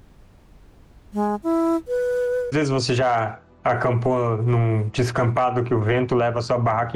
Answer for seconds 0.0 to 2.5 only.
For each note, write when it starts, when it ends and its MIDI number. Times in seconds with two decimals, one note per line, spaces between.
1.14 1.35 56
1.43 1.76 64
1.88 2.49 71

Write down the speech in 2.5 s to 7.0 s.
vezes você já acampou num descampado que o vento leva sua barraca